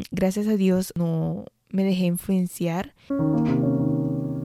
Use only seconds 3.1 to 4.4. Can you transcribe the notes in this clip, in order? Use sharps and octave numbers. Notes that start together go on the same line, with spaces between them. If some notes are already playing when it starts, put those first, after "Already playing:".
Already playing: C#4
D#3
A#3
C3
C#4
D#3